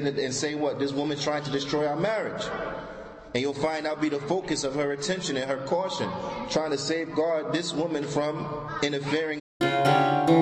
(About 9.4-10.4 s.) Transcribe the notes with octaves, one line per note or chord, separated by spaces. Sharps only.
C#3 F4
D3 C#4 G4
E3